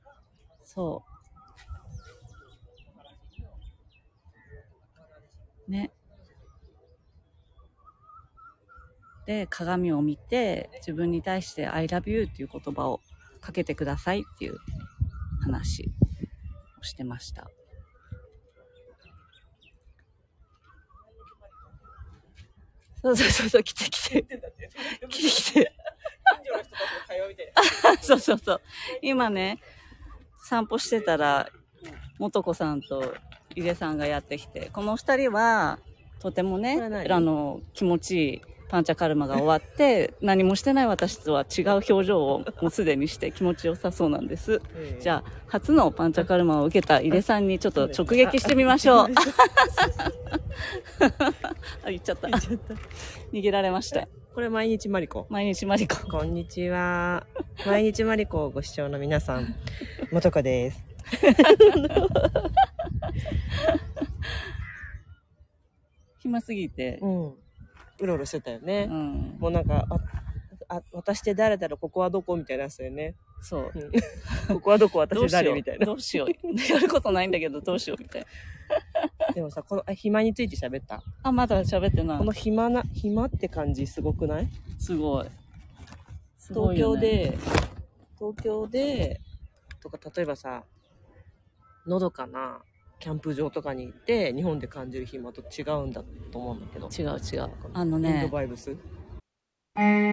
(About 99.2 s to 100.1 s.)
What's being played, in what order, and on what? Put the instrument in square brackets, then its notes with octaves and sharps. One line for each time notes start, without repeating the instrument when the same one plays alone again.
[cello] G#3 [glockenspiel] G#5 C7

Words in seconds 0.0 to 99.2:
そう。ね。で、鏡を見て、自分に対して I love you っていう言葉を かけてくださいっていう話をしてました。そうそうそうそう、来て来て。来て来て。そうそうそう。今ね、散歩してたら、元子さんと井出さんがやってきて、この二人は、とてもね、あの、気持ちいいパンチャカルマが終わって、 何もしてない私とは違う表情をもうすでにして気持ちよさそうなんです。じゃあ、初のパンチャカルマを受けた井出さんにちょっと直撃してみましょう。あ、言っちゃった。逃げられました。これ毎日マリコ。毎日マリコ。こんにちは。毎日マリコをご視聴の皆さん、もとかです。暇すぎて、うん。うろうろしてたよね。うん、もうなんか、あ、あ、私って誰だろうここはどこみたいなやつだよね。そう。ここはどこ私誰みたいな。どうしよう。やることないんだけど、どうしようみたいな。でもさ、この、暇について喋った？あ、まだ喋ってない。この暇な、暇って感じすごくない？すごい。すごい東京で、東京で、とか、例えばさ、のどかなキャンプ場とかに行って日本で感じる暇と違うんだと思うんだけど。違う違う。あのねインドバイブス？